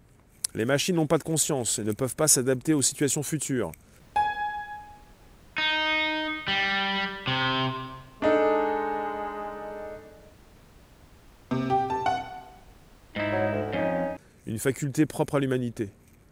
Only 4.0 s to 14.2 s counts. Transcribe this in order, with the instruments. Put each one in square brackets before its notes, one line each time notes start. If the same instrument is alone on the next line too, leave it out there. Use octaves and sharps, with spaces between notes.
[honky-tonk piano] G#5
[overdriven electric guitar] D#4
G3
C3
[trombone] G#3 [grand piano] D4 D#4 A4
[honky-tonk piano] C3
G4
A5
F#5
[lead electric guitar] G#2 E4 [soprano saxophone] D#4
[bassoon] F#3
D2
[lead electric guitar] F2 [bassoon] C#4 [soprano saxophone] D#4